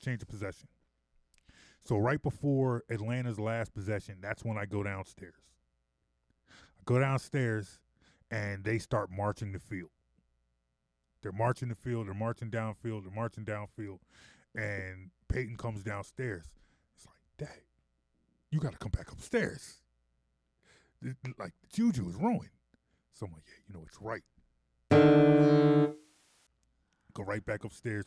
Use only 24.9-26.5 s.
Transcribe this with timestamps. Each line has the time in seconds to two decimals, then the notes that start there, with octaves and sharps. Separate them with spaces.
24.91 D3 D#3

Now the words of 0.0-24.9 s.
change of possession." So right before Atlanta's last possession, that's when I go downstairs. I go downstairs, and they start marching the field. They're marching the field. They're marching downfield. They're marching downfield, and Peyton comes downstairs. It's like, Dad, you got to come back upstairs. Like juju is ruined. So I'm like, yeah, you know, it's right.